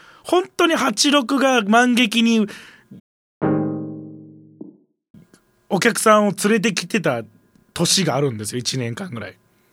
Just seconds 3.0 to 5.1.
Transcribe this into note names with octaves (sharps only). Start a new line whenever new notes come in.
A2 D#3 G3 G#3 C4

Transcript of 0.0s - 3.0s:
本当に86が万劇に